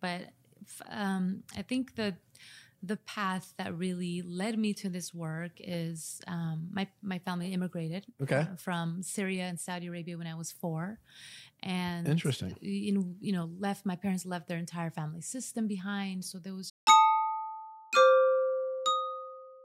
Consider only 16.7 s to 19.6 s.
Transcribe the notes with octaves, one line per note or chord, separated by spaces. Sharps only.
A5 D#6 C#7
C5 D6 F6 D#7
D#6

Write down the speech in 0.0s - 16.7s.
But um, I think that the path that really led me to this work is um, my my family immigrated Okay. uh, from Syria and Saudi Arabia when I was four, and Interesting. You you know, left my parents left their entire family system behind, so there was